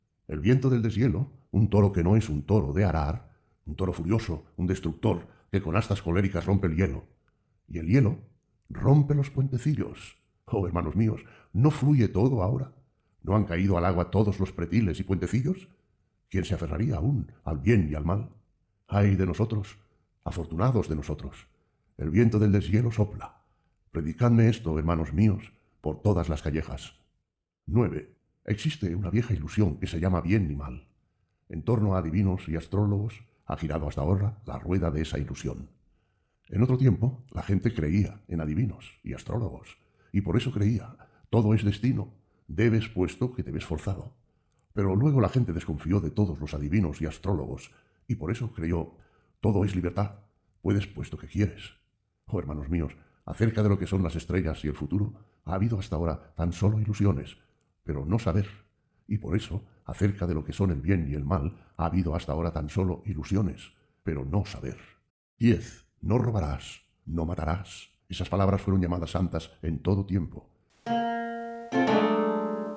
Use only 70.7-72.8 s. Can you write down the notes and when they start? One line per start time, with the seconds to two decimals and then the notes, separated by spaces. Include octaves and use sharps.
70.86 A#3
71.72 C4 F4 A4 C5
71.87 F#3 G#3 A3 D4 A4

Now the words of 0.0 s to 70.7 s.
El viento del deshielo, un toro que no es un toro de arar, un toro furioso, un destructor, que con astas coléricas rompe el hielo. Y el hielo rompe los puentecillos. Oh, hermanos míos, ¿no fluye todo ahora? ¿No han caído al agua todos los pretiles y puentecillos? ¿Quién se aferraría aún al bien y al mal? ¡Ay de nosotros! Afortunados de nosotros. El viento del deshielo sopla. Predicadme esto, hermanos míos, por todas las callejas. 9. Existe una vieja ilusión que se llama bien y mal. En torno a adivinos y astrólogos ha girado hasta ahora la rueda de esa ilusión. En otro tiempo, la gente creía en adivinos y astrólogos, y por eso creía, todo es destino, debes puesto que te ves forzado. Pero luego la gente desconfió de todos los adivinos y astrólogos, y por eso creyó, todo es libertad, puedes puesto que quieres. Oh, hermanos míos, acerca de lo que son las estrellas y el futuro, ha habido hasta ahora tan solo ilusiones, pero no saber, y por eso, acerca de lo que son el bien y el mal, ha habido hasta ahora tan solo ilusiones, pero no saber. 10. No robarás, no matarás. Esas palabras fueron llamadas santas en todo tiempo.